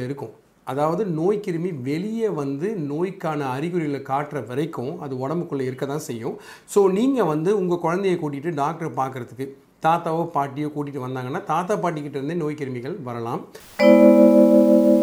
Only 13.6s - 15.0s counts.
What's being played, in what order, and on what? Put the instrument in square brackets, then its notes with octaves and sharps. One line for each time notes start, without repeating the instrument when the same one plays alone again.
[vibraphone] G#3 B3 E4 C5 D5